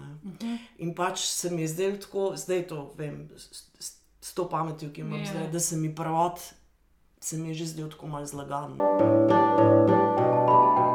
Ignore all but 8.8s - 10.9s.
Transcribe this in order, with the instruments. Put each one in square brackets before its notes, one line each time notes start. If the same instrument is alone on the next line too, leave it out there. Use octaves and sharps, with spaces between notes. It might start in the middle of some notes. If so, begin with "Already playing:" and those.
Already playing: [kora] G3 D4 [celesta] B4
[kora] A2
G3 D4
[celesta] B4
[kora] A2 [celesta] D5
[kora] G3 D4
[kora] B2 [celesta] G5
[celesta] A5
[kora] A3 G4 [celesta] B5
[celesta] A5
[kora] B2 [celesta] G5